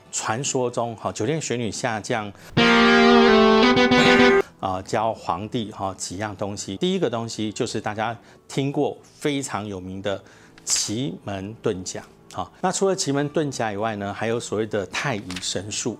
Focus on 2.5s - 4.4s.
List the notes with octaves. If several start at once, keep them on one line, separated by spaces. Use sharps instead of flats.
F3 G3 A#3
A3
B3
B3
B3
F3 G3
B3
B3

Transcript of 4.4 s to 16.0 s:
啊，教皇帝哈几样东西。第一个东西就是大家听过非常有名的奇门遁甲。好，那除了奇门遁甲以外呢，还有所谓的太乙神术。